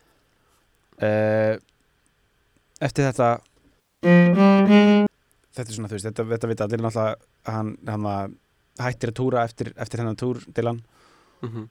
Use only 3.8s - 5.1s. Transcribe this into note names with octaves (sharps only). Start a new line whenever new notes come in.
F3
G3
G#3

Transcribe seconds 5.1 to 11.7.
þetta er svona þú veist, þetta, þetta vita náttúrulega að hann, hann hættir að túra eftir, eftir hennan túr Dylan mm -hmm.